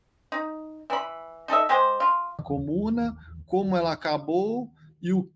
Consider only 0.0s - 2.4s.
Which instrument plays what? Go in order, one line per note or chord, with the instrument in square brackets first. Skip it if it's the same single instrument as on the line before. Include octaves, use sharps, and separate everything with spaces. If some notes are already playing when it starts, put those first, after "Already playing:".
[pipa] D#4
E3 B5
D#4 A4 D#5 E5
G#3 G4 G#4 C5
F4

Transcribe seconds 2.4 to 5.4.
comuna, como ela acabou e o